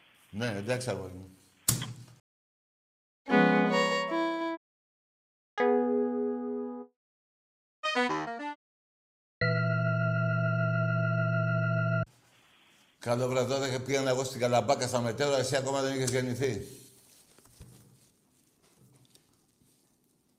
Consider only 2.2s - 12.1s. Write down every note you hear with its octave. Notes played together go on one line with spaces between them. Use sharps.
F3 G#3 B3 C#4
B4 C#5 A#5
E4
B3 G#4
D#5
B3
D#2
A#3
D4
A#2 E3 E5 F6